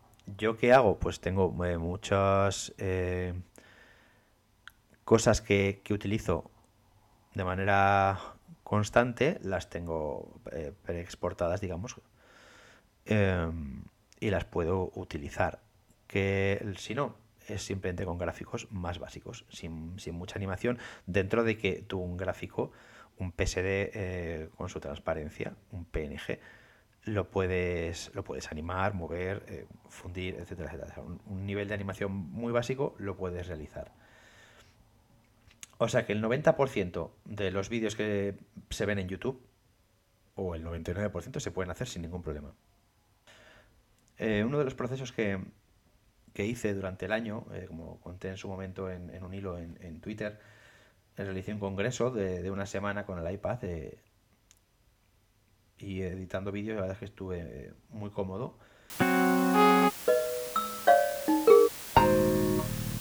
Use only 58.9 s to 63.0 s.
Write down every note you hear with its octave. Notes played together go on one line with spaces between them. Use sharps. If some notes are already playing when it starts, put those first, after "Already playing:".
F#3 C4 F#4
G#4
B4 D#5
E6
C#5 D5 F5
D#4
G#4 A#4
D#1 G#2 G#3 D#4 F#4 C5 A#5